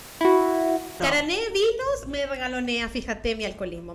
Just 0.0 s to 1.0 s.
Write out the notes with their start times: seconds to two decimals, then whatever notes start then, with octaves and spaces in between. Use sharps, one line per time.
0.21 E4 F#4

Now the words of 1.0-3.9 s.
Carané Vinos me regaló Nea, fíjate mi alcoholismo.